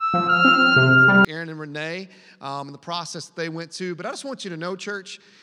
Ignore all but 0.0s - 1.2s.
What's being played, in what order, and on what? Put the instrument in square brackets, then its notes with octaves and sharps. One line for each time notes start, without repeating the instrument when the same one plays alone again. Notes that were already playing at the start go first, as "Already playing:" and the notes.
Already playing: [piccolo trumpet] E6
[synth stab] F3
[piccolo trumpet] F6
[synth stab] C4
[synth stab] C3 [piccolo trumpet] F6
[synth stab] G3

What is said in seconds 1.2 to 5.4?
Aaron and Renee um, and the process that they went to. But I just want you to know, church,